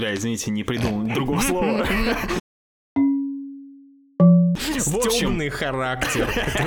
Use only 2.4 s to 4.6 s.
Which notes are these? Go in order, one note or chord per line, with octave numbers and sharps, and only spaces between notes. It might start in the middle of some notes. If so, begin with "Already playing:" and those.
C#4
F3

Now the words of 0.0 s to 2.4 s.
Бля, извините, не придумал другого слова.